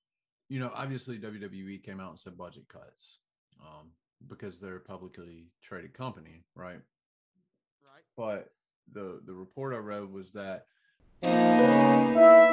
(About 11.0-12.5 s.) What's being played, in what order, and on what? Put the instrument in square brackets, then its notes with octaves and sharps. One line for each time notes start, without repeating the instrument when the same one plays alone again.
[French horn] F3 [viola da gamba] A#3 B3 D#4
[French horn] C#3 [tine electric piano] B4
[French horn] E4 [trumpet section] E5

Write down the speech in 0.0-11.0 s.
you know, obviously WWE came out and said budget cuts um, because they're a publicly traded company, right? Right. But the the report I read was that